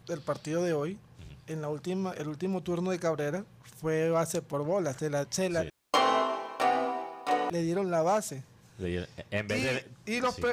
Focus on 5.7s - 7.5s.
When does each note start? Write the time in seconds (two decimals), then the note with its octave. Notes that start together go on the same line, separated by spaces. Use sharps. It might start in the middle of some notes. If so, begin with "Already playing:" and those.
5.94 C3 E3 A3 C4 C6
6.60 C3 E3 B3
7.27 D3 F#3 B3